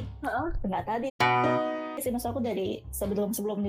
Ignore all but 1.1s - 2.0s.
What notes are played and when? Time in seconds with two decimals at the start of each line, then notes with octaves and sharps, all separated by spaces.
1.20 B2 B3
1.44 D#4